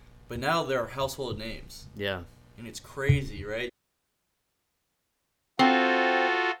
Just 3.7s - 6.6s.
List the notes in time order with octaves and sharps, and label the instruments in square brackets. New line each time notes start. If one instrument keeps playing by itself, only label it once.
[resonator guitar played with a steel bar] C4 [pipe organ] F4 F#4 A4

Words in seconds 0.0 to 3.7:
But now there are household names, Yeah. and it's crazy, right?